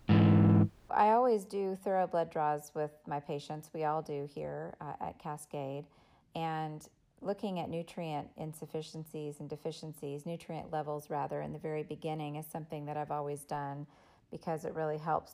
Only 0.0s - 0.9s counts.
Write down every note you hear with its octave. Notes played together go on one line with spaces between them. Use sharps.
G#2 E3